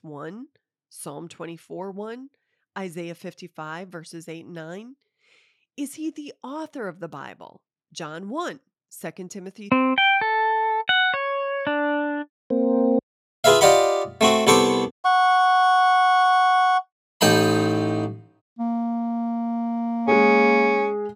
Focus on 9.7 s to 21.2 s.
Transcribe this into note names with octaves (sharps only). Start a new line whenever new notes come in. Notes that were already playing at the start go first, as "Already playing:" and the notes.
C4
G5
A4
F#5
C#5
D4
A#3 C4
F4 G#4 B4 E5 F5
F4 G4 D5 D#5 F#5 B5
A3 C4 F#4
C2 B3 A4 C5 C#6 D6
F#5 C#6
A1 D#4 G5 A5 B5
A#3
G#3 C#4 G#4